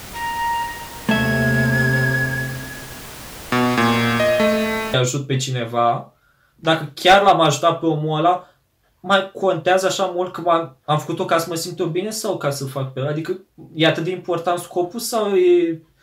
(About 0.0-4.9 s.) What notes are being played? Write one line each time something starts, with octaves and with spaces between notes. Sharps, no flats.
A#5
D#2 C3 A3 E5 G#6
B2
A#2
D#5
A3